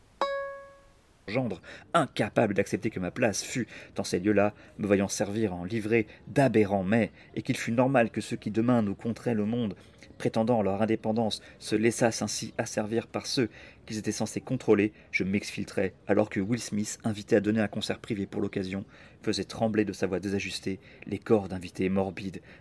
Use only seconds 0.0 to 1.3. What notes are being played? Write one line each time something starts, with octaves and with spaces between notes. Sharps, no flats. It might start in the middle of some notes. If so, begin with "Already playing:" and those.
C#5